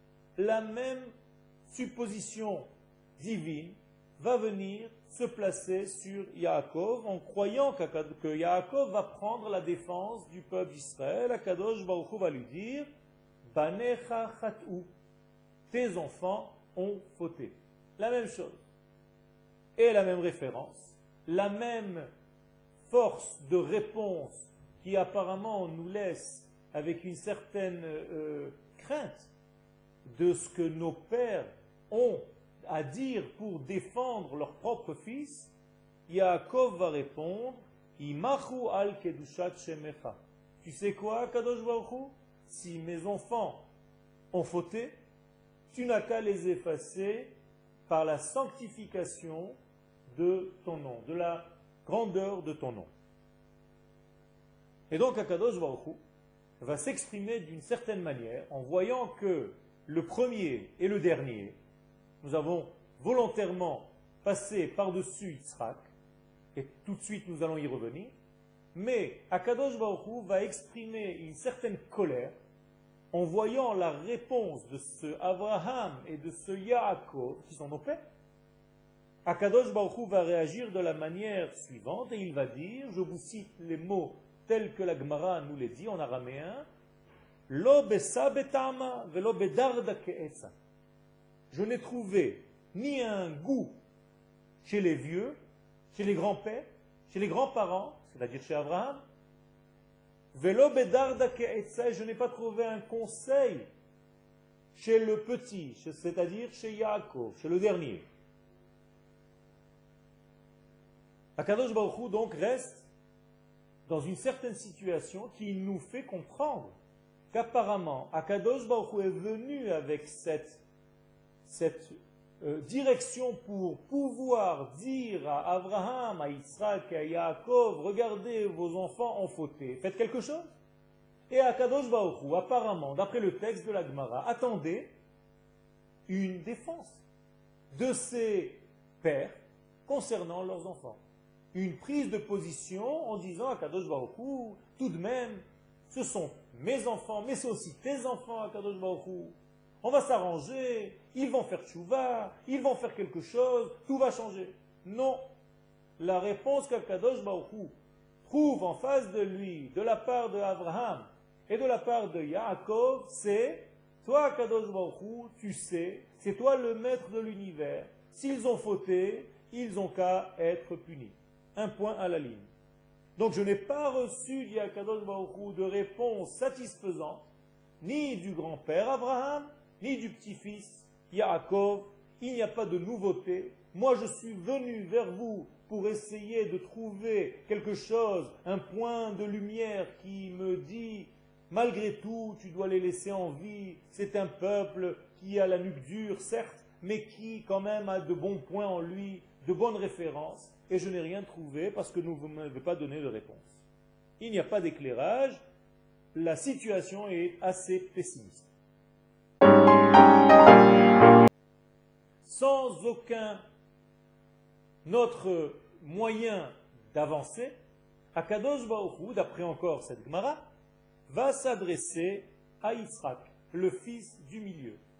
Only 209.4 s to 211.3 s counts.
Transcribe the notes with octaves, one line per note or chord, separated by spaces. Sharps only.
G#2 G3 C#4 C#5
G#5 C6
G#2 G3 C#4 G5 A#5
D#5 G5
A#5
A#1 A#2 G3 A#3 F5 G#5
A#1 A#2 G3 A#3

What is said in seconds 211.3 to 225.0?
Sans aucun autre moyen d'avancer, Akadosh Baruch d'après encore cette Gemara, va s'adresser à Israël, le fils du milieu.